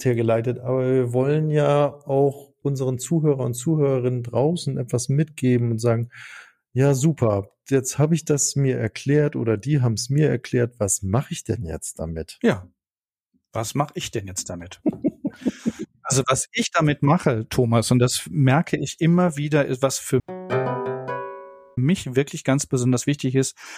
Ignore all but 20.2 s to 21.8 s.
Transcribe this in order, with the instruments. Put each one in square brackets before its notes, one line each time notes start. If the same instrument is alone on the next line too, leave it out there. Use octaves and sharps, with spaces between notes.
[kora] F#3
C3 A4 D#5 G5
B3
C3
B4 C#5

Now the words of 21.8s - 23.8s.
mich wirklich ganz besonders wichtig ist,